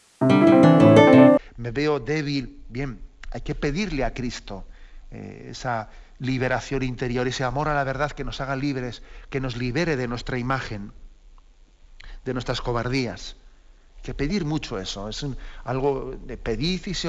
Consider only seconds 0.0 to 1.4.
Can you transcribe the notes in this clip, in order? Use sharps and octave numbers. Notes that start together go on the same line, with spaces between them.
C3
D3 G3
E4
G3
C4
E3 D4
D3
A2
E4
D4 A4
C4
C3
D4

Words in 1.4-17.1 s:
me veo débil. Bien, hay que pedirle a Cristo eh, esa liberación interior, ese amor a la verdad que nos haga libres, que nos libere de nuestra imagen, de nuestras cobardías que pedir mucho eso, es algo de pedid y se